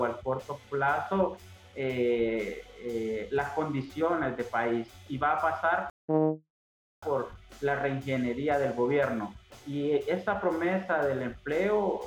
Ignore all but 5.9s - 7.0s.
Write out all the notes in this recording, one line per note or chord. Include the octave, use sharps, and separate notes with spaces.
D#3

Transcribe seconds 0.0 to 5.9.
al corto plazo eh, eh, las condiciones de país y va a pasar